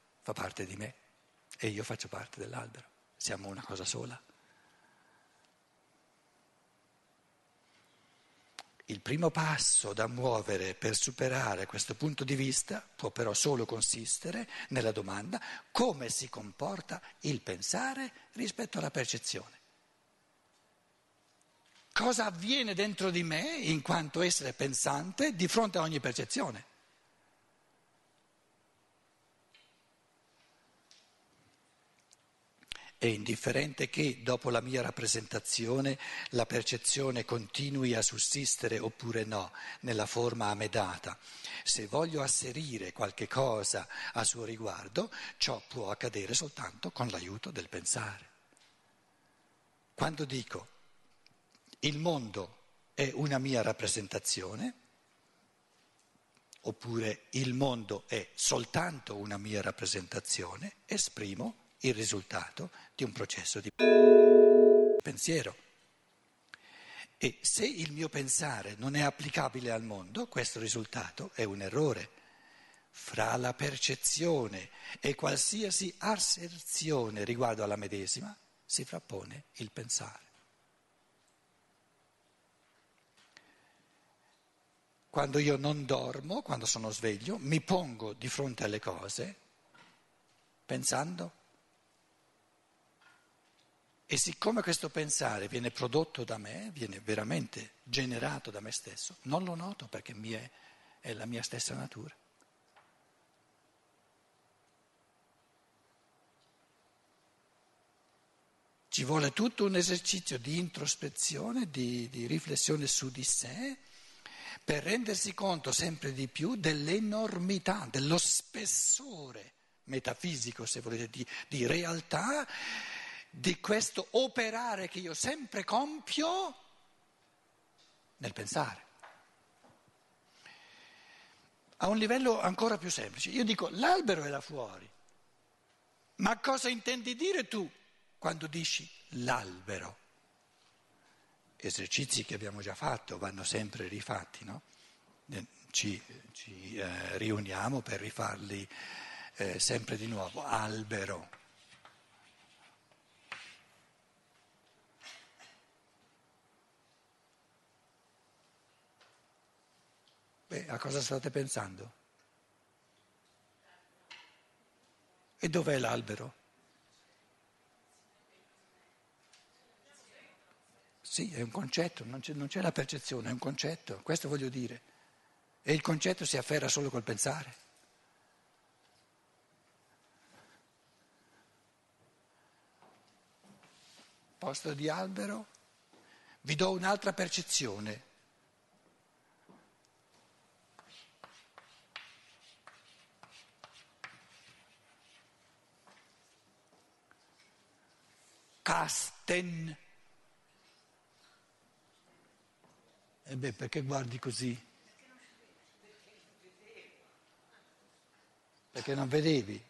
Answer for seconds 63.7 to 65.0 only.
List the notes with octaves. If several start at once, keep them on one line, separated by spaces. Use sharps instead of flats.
B3 F#4 G#4 A4 D#5 E5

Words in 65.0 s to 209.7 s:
pensiero. E se il mio pensare non è applicabile al mondo, questo risultato è un errore. Fra la percezione e qualsiasi asserzione riguardo alla medesima si frappone il pensare. Quando io non dormo, quando sono sveglio, mi pongo di fronte alle cose pensando e siccome questo pensare viene prodotto da me, viene veramente generato da me stesso, non lo noto perché è, è la mia stessa natura. Ci vuole tutto un esercizio di introspezione, di, di riflessione su di sé, per rendersi conto sempre di più dell'enormità, dello spessore metafisico, se volete, di, di realtà di questo operare che io sempre compio nel pensare. A un livello ancora più semplice, io dico l'albero è là fuori, ma cosa intendi dire tu quando dici l'albero? Esercizi che abbiamo già fatto, vanno sempre rifatti, no? Ci, ci eh, riuniamo per rifarli eh, sempre di nuovo, albero. Beh, a cosa state pensando? E dov'è l'albero? Sì, è un concetto, non c'è, non c'è la percezione, è un concetto, questo voglio dire. E il concetto si afferra solo col pensare. Posto di albero, vi do un'altra percezione. Casten. E eh beh, perché guardi così? Perché non vedevi?